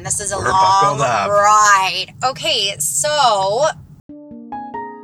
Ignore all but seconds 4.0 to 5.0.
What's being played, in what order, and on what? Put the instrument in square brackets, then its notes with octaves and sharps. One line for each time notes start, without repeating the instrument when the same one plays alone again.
[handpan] D4
A#3
[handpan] C4 [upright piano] G#5
[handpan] G#4 [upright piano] A#5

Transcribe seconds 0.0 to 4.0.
This is a We're long ride. Okay, so